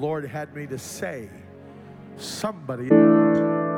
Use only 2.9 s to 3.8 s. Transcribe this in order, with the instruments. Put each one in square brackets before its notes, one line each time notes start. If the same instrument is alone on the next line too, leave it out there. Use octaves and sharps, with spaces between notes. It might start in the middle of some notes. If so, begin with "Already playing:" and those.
Already playing: [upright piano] E3 A3 D4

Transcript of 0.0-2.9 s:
Lord had me to say, Somebody